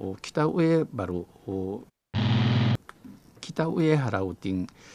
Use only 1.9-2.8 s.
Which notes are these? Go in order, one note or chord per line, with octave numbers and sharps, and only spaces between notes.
G#2 B2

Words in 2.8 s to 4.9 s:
北上原ウティン、